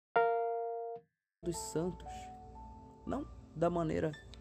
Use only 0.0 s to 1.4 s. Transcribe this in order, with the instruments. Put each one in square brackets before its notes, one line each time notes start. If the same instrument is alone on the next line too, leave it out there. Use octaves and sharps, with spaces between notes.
[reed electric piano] A#4 F5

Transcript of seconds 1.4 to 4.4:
dos santos. Não da maneira